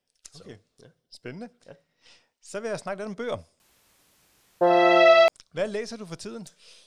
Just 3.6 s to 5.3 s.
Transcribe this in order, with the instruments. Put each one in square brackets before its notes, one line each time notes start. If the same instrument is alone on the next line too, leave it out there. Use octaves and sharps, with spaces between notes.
[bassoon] F3 [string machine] E5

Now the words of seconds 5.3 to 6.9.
Hvad læser du for tiden?